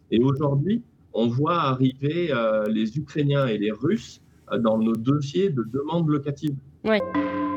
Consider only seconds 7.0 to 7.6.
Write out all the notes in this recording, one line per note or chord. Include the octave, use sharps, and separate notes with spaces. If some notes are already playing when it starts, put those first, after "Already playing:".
Already playing: C5
D4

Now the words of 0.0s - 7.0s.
Et aujourd'hui, on voit arriver euh, les Ukrainiens et les Russes euh, dans nos dossiers de demande locative. Ouais.